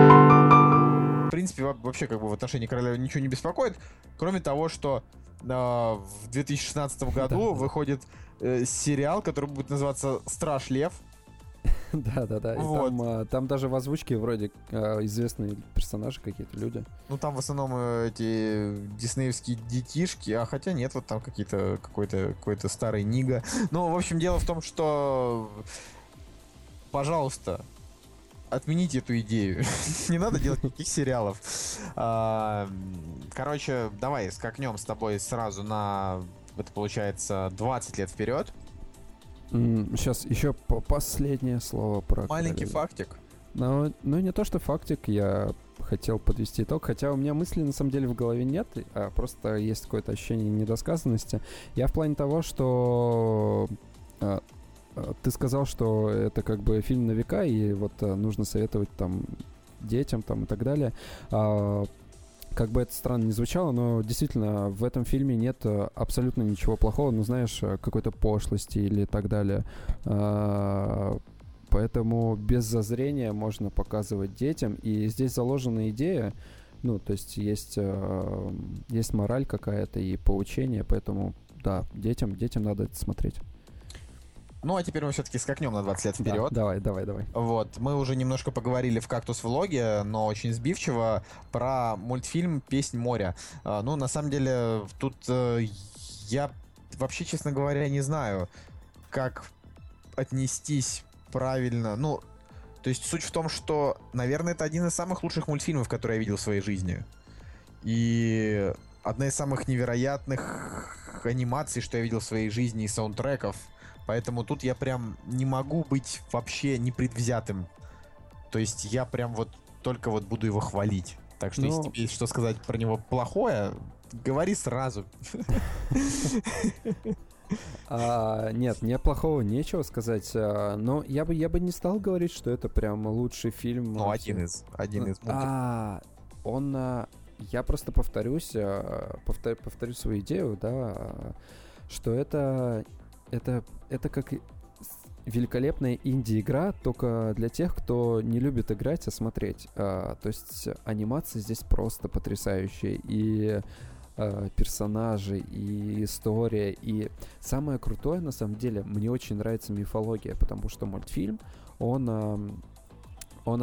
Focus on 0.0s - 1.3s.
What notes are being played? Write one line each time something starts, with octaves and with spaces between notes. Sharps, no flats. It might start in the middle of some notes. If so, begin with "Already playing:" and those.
Already playing: D3 G3 B3
C6
D6
D6
D6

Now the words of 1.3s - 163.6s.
принципе, вообще как бы в отношении Короля ничего не беспокоит, кроме того, что uh, в 2016 году выходит э, сериал, который будет называться «Страж Лев», да, да, да. Вот. Там, а, там даже в озвучке вроде а, известные персонажи какие-то люди. Ну там в основном э, эти диснеевские детишки, а хотя нет, вот там какие-то какой-то какой-то старый Нига. Ну, в общем, дело в том, что пожалуйста, отмените эту идею. Не надо делать никаких сериалов. А, короче, давай скакнем с тобой сразу на, это получается, 20 лет вперед. Сейчас еще последнее слово про... Маленький Короля. фактик. Ну, ну, не то, что фактик, я хотел подвести итог, хотя у меня мысли на самом деле в голове нет, а просто есть какое-то ощущение недосказанности. Я в плане того, что а, а, ты сказал, что это как бы фильм на века, и вот а, нужно советовать там детям там и так далее. Как бы это странно не звучало, но действительно в этом фильме нет э, абсолютно ничего плохого, ну знаешь, э, какой-то пошлости или так далее. А, поэтому без зазрения можно показывать детям. И здесь заложена идея, ну, то есть есть, э, есть мораль какая-то и поучение, поэтому да, детям, детям надо это смотреть. Ну, а теперь мы все-таки скакнем на 20 лет вперед. Да, давай, давай, давай. Вот, мы уже немножко поговорили в «Кактус-влоге», но очень сбивчиво, про мультфильм «Песнь моря». А, ну, на самом деле, тут э, я вообще, честно говоря, не знаю, как отнестись правильно. Ну, то есть суть в том, что, наверное, это один из самых лучших мультфильмов, которые я видел в своей жизни. И одна из самых невероятных анимаций, что я видел в своей жизни, и саундтреков— Поэтому тут я прям не могу быть вообще непредвзятым. То есть я прям вот только вот буду его хвалить. Так что, ну... если тебе есть что сказать про него плохое, говори сразу. А, нет, мне плохого нечего сказать, а, но я бы я бы не стал говорить, что это прям лучший фильм. Ну один из, один из. А, он, а, я просто повторюсь, а, повторю, повторю свою идею, да, что это это, это как великолепная инди-игра, только для тех, кто не любит играть, а смотреть. А, то есть анимация здесь просто потрясающая. И а, персонажи, и история. И самое крутое, на самом деле, мне очень нравится мифология, потому что мультфильм, он... он